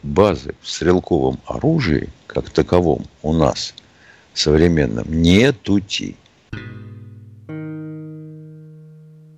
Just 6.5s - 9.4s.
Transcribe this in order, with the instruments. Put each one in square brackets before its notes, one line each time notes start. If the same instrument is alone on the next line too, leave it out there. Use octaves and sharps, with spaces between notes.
[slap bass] G#2 B2
[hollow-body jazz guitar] D#3